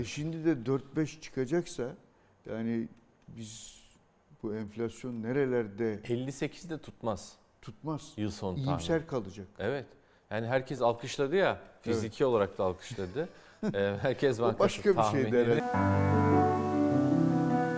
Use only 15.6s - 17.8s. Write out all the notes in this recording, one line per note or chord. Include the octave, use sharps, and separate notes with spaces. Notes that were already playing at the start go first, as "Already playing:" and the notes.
Already playing: B3
G2
D3
A3
F#4
A3
D4
C3
E3
B3
B3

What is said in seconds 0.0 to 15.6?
E şimdi de 4-5 çıkacaksa yani biz bu enflasyon nerelerde 58 de tutmaz. Tutmaz. Yıl sonu İyimser tahmin. kalacak. Evet. Yani herkes alkışladı ya, fiziki evet. olarak da alkışladı. Ee, Merkez Bankası başka bir şeydi herhalde.